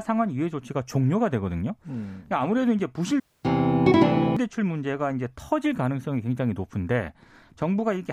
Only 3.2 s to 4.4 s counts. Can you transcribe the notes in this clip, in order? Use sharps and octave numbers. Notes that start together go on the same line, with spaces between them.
E2 C3 E3
F#4
E4
D2 C3 E3 D4